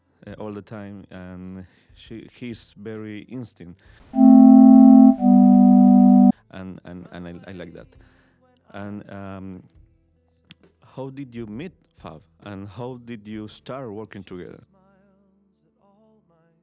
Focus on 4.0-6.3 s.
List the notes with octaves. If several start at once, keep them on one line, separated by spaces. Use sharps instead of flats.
A3 C4
G3 B3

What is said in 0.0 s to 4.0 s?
uh, all the time, and she, he's very instinct,